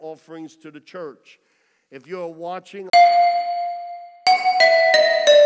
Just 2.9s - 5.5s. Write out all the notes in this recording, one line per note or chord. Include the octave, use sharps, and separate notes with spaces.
F5
F#5
E5
D#5
D5